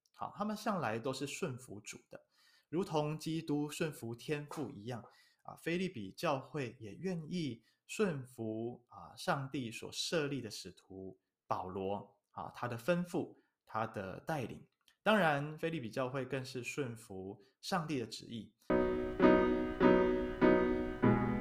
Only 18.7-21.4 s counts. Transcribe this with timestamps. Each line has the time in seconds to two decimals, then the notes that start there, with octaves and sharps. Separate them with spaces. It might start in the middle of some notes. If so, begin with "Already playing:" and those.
Already playing: F#3 B3 D#4
19.20 F#3 B3 D#4
19.80 F#3 B3 D#4
20.41 F#3 B3 D#4
21.03 B2 G#3 B3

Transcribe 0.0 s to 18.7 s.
好，他们向来都是顺服主的，如同基督顺服天父一样啊。腓利比教会也愿意。顺服啊，上帝所设立的使徒保罗啊，他的吩咐，他的带领。当然，腓利比教会更是顺服上帝的旨意。